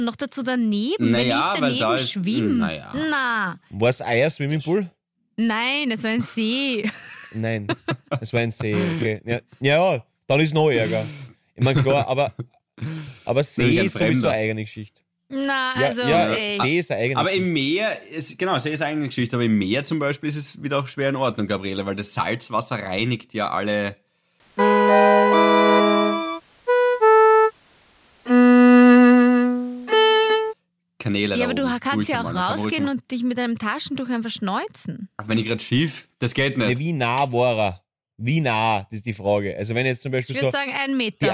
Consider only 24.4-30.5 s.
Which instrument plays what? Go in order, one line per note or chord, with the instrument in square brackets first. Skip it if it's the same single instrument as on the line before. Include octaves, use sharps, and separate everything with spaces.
[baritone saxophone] G#3 [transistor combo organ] B4
[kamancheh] D#5 G5
E4 D6
[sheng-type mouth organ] B4
A4
[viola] B3
A4